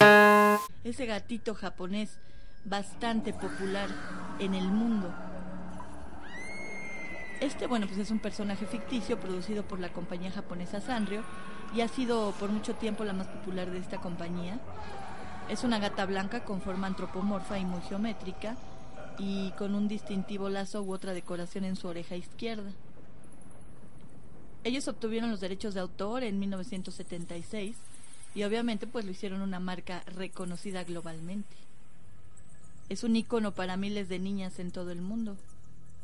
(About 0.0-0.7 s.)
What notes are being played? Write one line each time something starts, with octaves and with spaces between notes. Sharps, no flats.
G#3